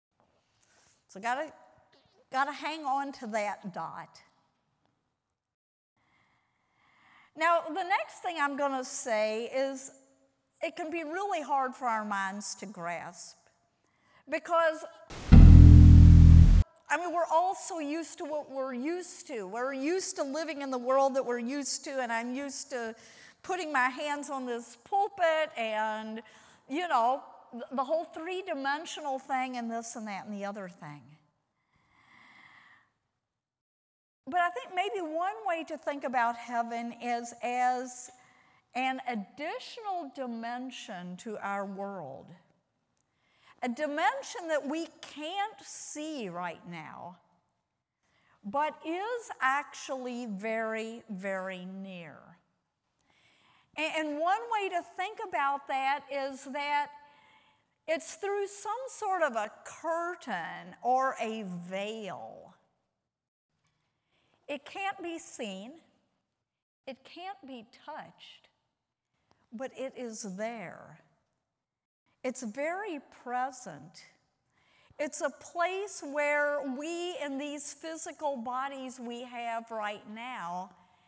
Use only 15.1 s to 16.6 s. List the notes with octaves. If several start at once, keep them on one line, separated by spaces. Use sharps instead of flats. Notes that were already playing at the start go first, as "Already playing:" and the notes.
E1 E2